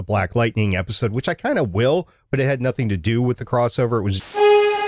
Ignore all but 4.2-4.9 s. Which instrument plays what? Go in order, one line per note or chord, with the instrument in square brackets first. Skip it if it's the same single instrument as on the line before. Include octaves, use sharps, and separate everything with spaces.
[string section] G#4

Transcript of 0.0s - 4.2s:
Black Lightning episode, which I kind of will, but it had nothing to do with the crossover. It was